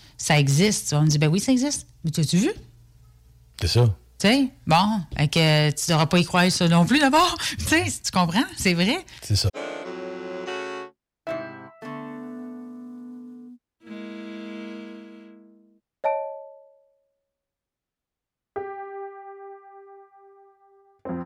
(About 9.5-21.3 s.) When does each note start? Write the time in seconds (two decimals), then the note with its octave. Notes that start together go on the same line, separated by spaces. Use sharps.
9.55 D#3 F3 G#3 A3 C#4 D4
9.85 F2 A2 F#3
10.46 C#3 A3 C#4 F#4
11.27 G#2 C3 E4 E5
11.82 D3 A3 B3
13.83 G#3 A#3 E4
16.04 C#5 D#5 A5 D7
18.56 G4
21.05 F2 C4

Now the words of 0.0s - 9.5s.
ça existe, tu vas me dire, ben oui, ça existe. Mais tu as-tu vu? C'est ça. Tu sais, bon, fait que tu n'auras pas y croire ça non plus d'abord. tu sais, tu comprends? C'est vrai. C'est ça.